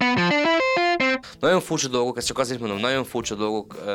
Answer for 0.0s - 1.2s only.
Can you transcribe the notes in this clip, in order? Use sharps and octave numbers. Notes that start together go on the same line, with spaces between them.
B3
F3
D4
E4
C5
F4
C4